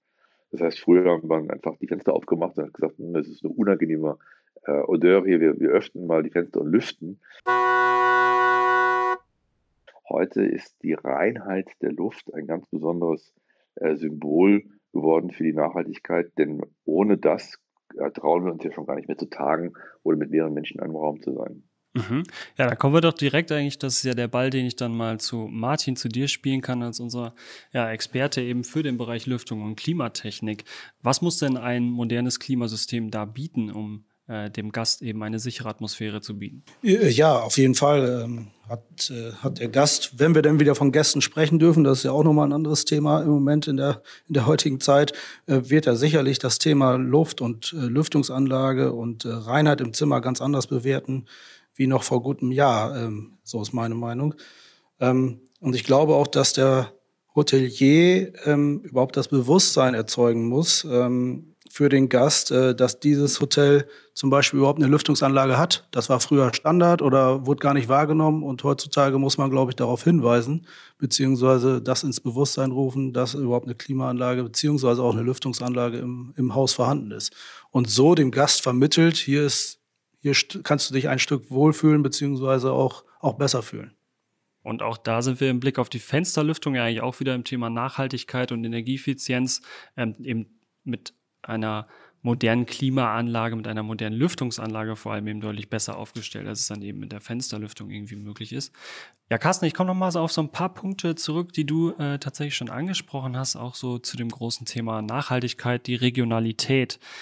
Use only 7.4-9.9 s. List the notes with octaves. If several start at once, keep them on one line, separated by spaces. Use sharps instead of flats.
F#4 B4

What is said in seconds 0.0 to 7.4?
Das heißt, früher haben wir einfach die Fenster aufgemacht und gesagt, hm, das ist eine unangenehme äh, Odeur hier, wir, wir öffnen mal die Fenster und lüften.